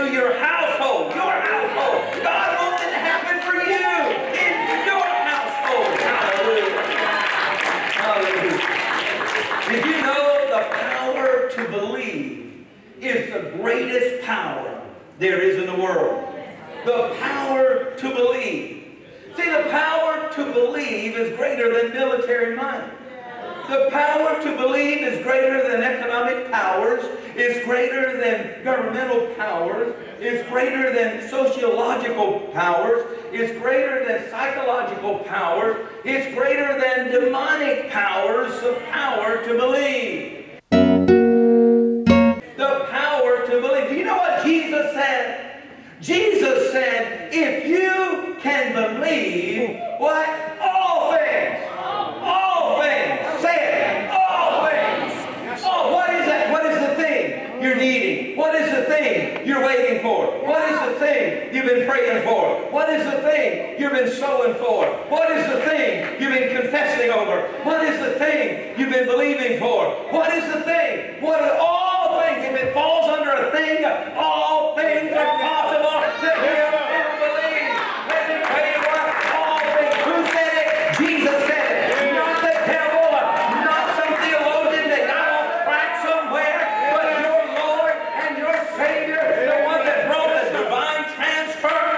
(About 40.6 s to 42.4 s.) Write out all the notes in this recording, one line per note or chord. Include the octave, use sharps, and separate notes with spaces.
F#2 B3 A#4 E5
A#3 F#4
A#3 C#5